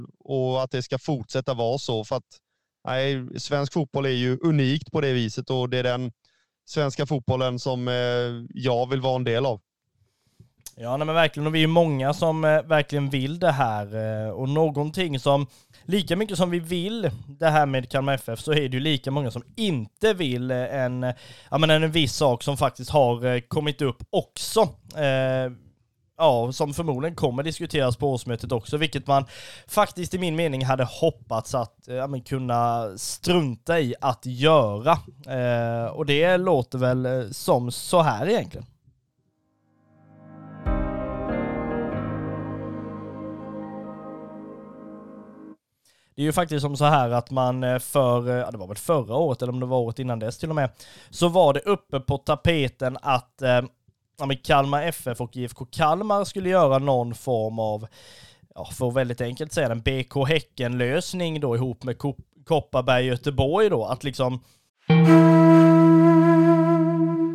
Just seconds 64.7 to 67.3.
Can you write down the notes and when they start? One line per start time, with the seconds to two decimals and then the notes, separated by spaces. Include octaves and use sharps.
64.90 E3 A#4 G5
65.06 E4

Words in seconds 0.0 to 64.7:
och att det ska fortsätta vara så för att nej, svensk fotboll är ju unikt på det viset och det är den svenska fotbollen som eh, jag vill vara en del av. Ja, nej, men verkligen. Och vi är många som eh, verkligen vill det här. Eh, och någonting som, lika mycket som vi vill det här med Kalmar FF, så är det ju lika många som inte vill en, ja, men en viss sak som faktiskt har kommit upp också ja, som förmodligen kommer diskuteras på årsmötet också, vilket man faktiskt i min mening hade hoppats att eh, ja, men, kunna strunta i att göra. Eh, och det låter väl eh, som så här egentligen. Det är ju faktiskt som så här att man eh, för, ja det var väl förra året eller om det var året innan dess till och med, så var det uppe på tapeten att eh, ja, men Kalmar FF och IFK Kalmar skulle göra någon form av, ja, för att väldigt enkelt säga en BK Häcken-lösning då ihop med Kopparberg Göteborg då, att liksom